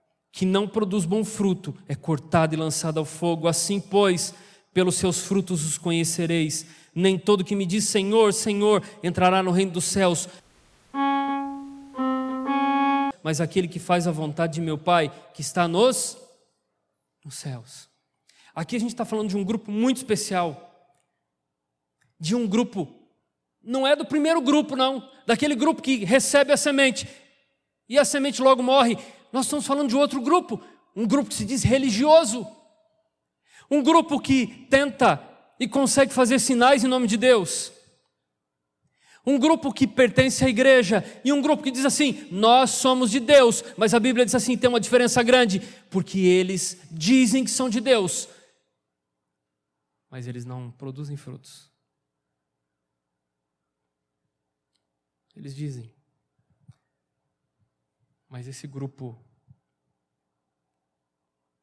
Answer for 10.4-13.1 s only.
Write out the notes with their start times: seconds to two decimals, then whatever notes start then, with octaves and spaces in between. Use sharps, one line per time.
10.95 C#4
11.96 C4
12.47 C#4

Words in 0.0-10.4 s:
que não produz bom fruto é cortado e lançado ao fogo. Assim, pois, pelos seus frutos os conhecereis. Nem todo que me diz Senhor, Senhor entrará no reino dos céus,